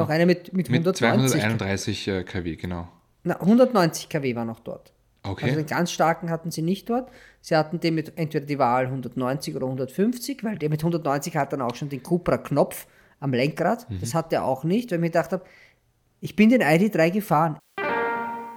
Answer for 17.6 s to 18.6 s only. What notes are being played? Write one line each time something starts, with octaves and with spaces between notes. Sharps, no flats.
G4
D4
A#3